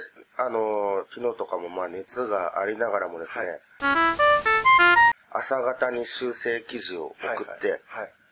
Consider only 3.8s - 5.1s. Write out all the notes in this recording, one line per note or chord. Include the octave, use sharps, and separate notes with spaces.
C#4
E4
D5
A4
C6
F4
A#5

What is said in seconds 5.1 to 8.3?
朝方に修正記事を送って、はい